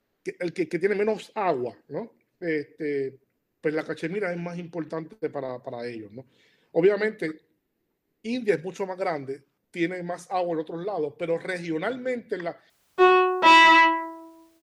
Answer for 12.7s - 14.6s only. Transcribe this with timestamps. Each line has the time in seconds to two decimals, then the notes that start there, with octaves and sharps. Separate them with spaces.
12.99 F#4
13.43 E4